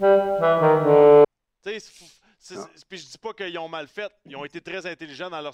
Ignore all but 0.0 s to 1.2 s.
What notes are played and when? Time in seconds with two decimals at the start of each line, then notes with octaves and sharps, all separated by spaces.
0.01 G3
0.41 E3
0.60 D#3
0.80 D3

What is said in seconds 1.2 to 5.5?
Tu sais, puis je dis pas qu'ils ont mal fait, ils ont été très intelligents dans leur